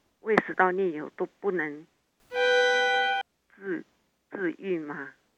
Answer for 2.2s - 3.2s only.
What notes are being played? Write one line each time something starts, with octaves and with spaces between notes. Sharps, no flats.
B4 G5